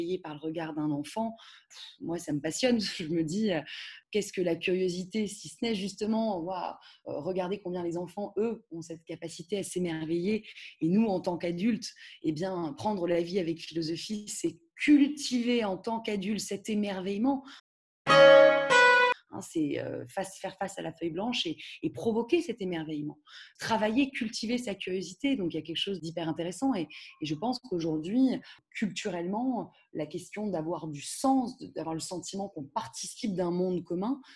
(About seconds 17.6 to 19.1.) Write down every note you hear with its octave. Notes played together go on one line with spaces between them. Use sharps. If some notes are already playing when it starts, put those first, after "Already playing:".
D#2 C#4 C#5 D#5
B4 C5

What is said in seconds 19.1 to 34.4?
hein, c'est euh, faire face à la feuille blanche et, provoquer cet émerveillement. Travailler, cultiver sa curiosité, donc il y a quelque chose d'hyper intéressant et, je pense qu'aujourd'hui, culturellement, la question d'avoir du sens, d'avoir le sentiment qu'on participe d'un monde commun